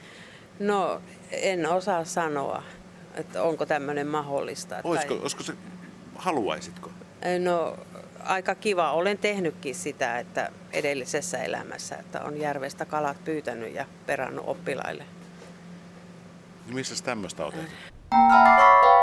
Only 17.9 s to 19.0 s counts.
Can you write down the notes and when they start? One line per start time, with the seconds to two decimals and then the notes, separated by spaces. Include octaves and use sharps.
18.12 A#3 G5 A#5
18.30 E5 F#5 A5 B5 E6 F6
18.45 E5 D6 A6 C7
18.58 C#5 B5 C#6 E6 A6 B6
18.82 B4 F5 G5